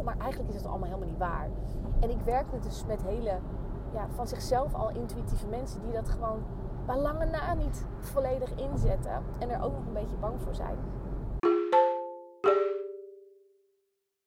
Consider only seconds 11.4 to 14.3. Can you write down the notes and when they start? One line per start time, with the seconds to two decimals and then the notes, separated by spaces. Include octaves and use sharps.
11.43 F4 G#4
11.72 C5 A5
12.44 G4 G#4 D5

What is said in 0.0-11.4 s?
Maar eigenlijk is het allemaal helemaal niet waar. En ik werk dus met hele ja, van zichzelf al intuïtieve mensen die dat gewoon bij lange na niet volledig inzetten. En er ook nog een beetje bang voor zijn.